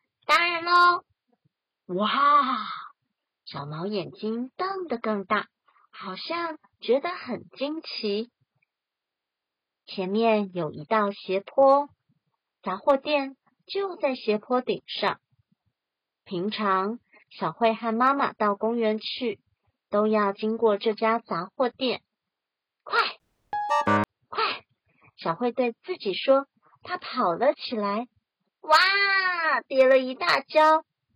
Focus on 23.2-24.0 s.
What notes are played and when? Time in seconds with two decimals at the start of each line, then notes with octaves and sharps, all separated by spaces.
23.53 G#5
23.70 D5 A5 A#5
23.87 G#2 B4 C#5 D5 A#5